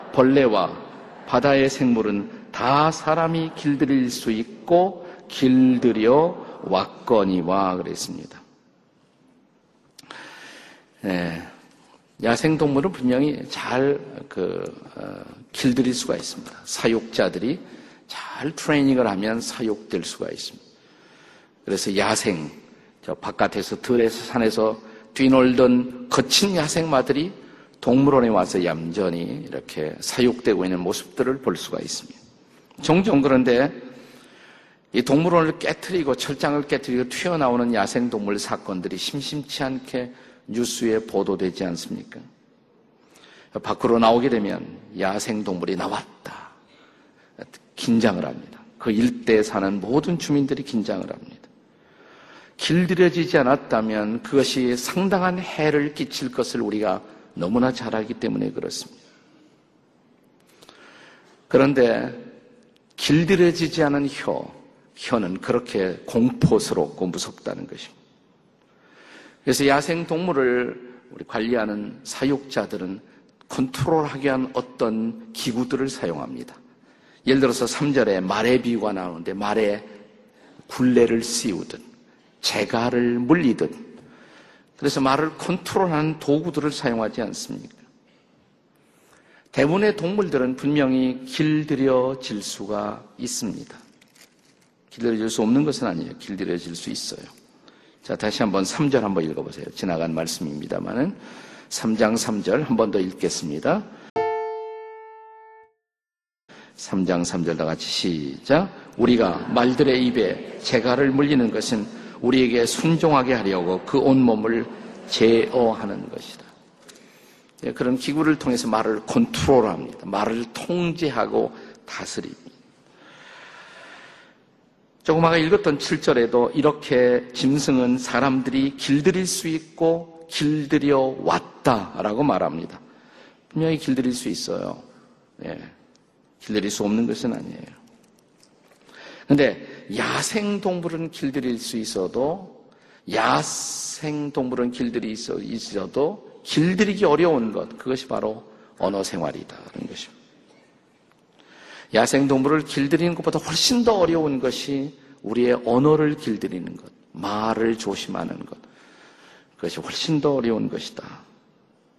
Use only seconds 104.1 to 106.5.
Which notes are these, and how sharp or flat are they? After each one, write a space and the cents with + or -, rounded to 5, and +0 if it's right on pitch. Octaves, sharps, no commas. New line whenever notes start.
A4 +0 F5 +0